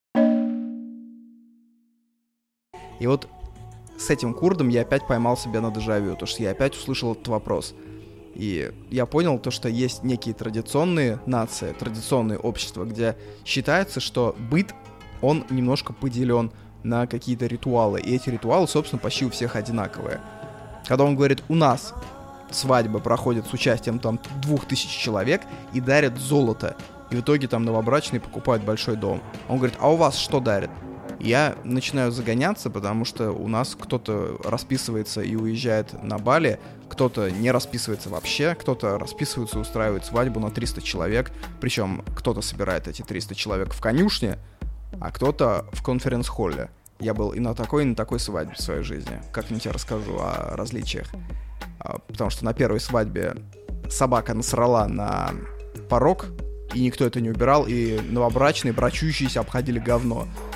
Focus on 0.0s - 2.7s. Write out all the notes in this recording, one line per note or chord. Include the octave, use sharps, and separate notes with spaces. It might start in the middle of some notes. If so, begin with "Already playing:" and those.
A#3 D4 C#5 D#5